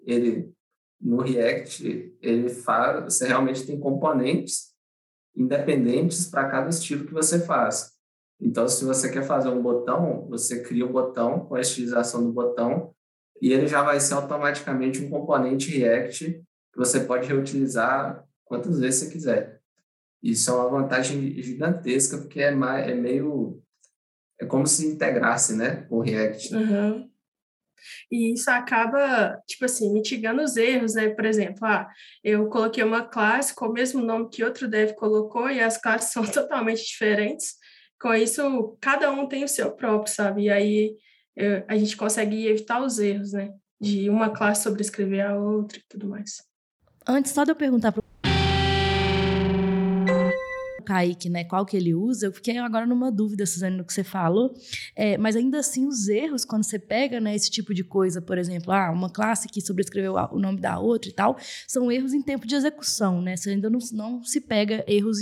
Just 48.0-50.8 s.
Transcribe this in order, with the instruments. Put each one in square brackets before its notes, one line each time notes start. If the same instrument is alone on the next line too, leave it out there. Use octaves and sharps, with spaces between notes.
[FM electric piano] E2 C3 [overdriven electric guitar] F#3 G4
[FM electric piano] C5 B6